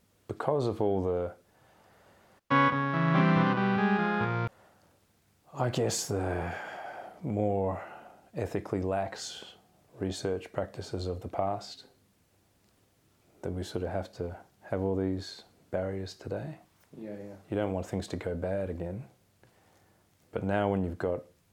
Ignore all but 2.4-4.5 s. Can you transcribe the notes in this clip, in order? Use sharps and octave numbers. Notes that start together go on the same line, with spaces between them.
C#3 B3 C#4
C#3
E3
G3 C4 D4
B2
G3
G#3
F3
A#2